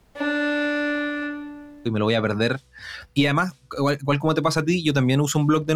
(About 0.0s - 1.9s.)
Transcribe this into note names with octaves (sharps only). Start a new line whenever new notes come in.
D4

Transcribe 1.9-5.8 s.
y me lo voy a perder. Y además, igual, igual como te pasa a ti, yo también uso un blog de